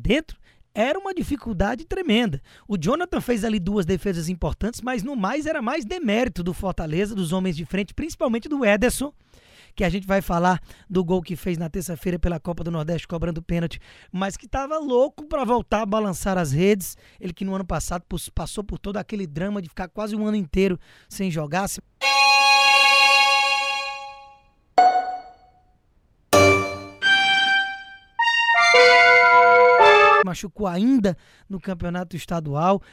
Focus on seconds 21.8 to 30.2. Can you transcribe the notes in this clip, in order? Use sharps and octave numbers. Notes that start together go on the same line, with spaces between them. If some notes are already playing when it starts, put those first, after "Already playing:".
C#5 G#5
F#5
G2 D5
G5 G6
A#5
F5 D6 C7
B4 F5 C#7
G#4 A4 D5 A5